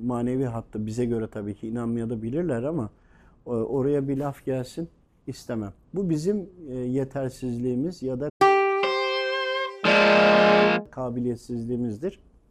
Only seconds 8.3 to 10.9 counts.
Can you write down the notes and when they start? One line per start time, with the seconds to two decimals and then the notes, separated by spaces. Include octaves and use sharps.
8.41 G4
8.84 C5
9.85 F3 G#3 A#3 G#4 D5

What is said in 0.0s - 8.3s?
manevi hattı bize göre tabii ki inanmaya da bilirler ama e, oraya bir laf gelsin istemem. Bu bizim e, yetersizliğimiz ya da